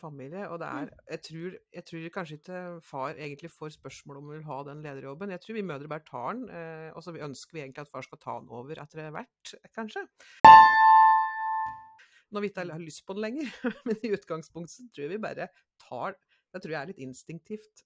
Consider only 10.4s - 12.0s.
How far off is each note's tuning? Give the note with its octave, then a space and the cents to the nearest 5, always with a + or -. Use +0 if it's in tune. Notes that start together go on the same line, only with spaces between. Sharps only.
A5 +0 C6 +0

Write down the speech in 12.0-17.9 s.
når vi ikke har lyst på den lenger. Men i utgangspunktet tror jeg vi bare tar Det tror jeg er litt instinktivt.